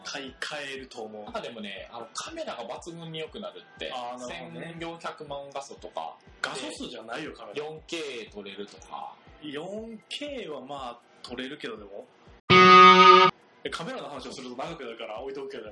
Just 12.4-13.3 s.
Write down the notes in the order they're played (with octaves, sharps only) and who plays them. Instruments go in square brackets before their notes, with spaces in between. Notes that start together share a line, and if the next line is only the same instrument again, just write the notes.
[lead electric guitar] F#3 [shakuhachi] D#6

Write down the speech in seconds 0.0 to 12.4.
買い替えると思うなん。かでもね、あのカメラが抜群に良くなるって、あーなるほどね1400万画素とか、画素数じゃないよ、カメラ。4K 撮れるとか、4K はまあ、撮れるけどでも。